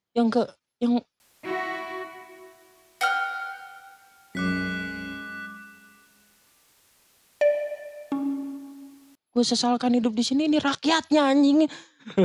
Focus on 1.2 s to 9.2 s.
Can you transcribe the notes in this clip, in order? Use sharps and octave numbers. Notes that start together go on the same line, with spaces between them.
E4 F#4
F#5 G5 F6
B1 F#2 G#3 C#4 D6 F#6 B6 C7
D5
C#4